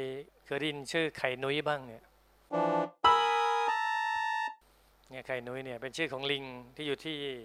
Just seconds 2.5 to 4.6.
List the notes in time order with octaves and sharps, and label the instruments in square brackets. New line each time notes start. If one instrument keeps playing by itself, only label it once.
[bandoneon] E3 F3 D4
[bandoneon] A#4 G#5 D#6 [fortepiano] B5 E6
[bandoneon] A5 A#5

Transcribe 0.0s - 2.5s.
เคยได้ยินชื่อไข่นุ้ยบ้างเนี่ย